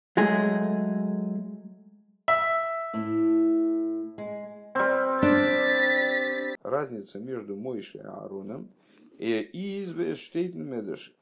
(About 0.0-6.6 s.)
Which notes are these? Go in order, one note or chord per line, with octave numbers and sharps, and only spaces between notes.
F#3 G#3 A3 G#4
E5
A2 A3
G#3
G3 C4
D4 A6 B6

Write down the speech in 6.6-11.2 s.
Разница между Мойшей и Аароном. И из Штейтен Медеш.